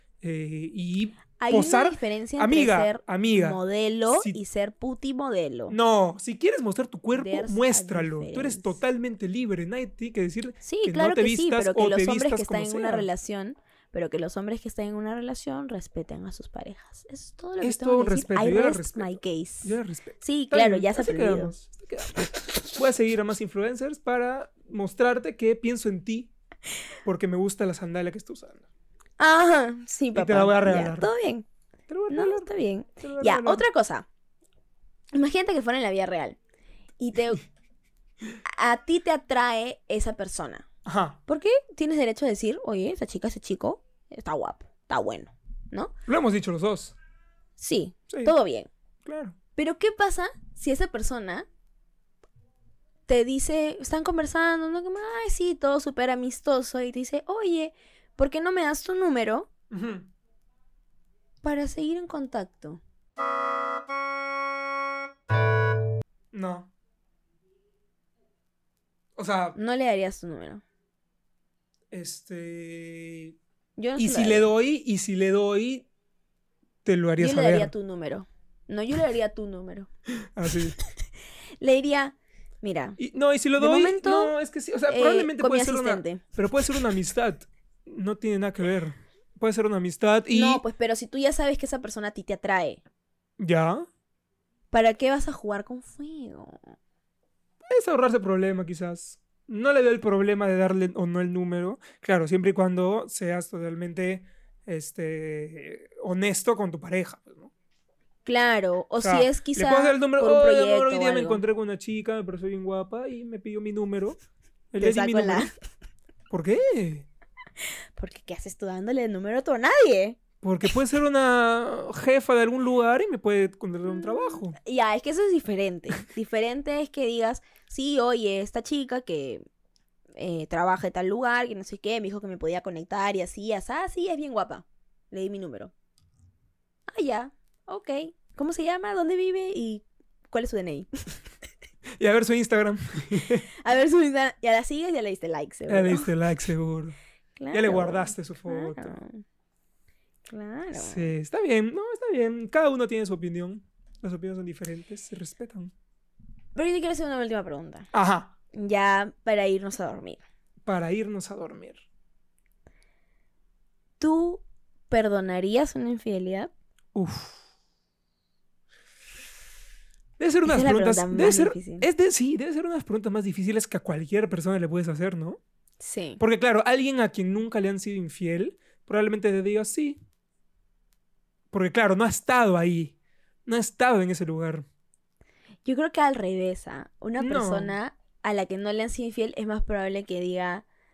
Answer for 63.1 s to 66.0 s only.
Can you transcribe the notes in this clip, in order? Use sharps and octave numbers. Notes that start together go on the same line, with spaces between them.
B3 C#4 E5
C#4 C#6
A2 B4 C#5 D5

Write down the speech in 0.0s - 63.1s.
eh, y Hay posar. una diferencia entre ser amiga. modelo si- y ser puti modelo. No, si quieres mostrar tu cuerpo, There's muéstralo. Tú eres totalmente libre. Nadie tiene que decir Sí, que claro no te que sí, vistas pero que o los te hombres que están en una relación, pero que los hombres que están en una relación respeten a sus parejas. Eso es todo lo que Es tengo todo que decir. respeto, I yo la rest respeto. my case. Yo respeto. Sí, Está claro, bien, ya se ha quedamos. Voy a seguir a más influencers para mostrarte que pienso en ti porque me gusta la sandalia que estoy usando. Ajá, sí, te papá. la voy a Ya, regalar. todo bien. Te lo voy a No, está bien. te lo voy a Ya, regalar. otra cosa. Imagínate que fuera en la vida real. Y te. A ti te atrae esa persona. Ajá. ¿Por qué tienes derecho a decir, oye, esa chica, ese chico, está guapo, está bueno? ¿No? Lo hemos dicho los dos. Sí, Sí. todo bien. Claro. Pero ¿qué pasa si esa persona te dice, están conversando, ¿no? Como, ay, sí, todo súper amistoso, y te dice, oye, ¿por qué no me das tu número para seguir en contacto?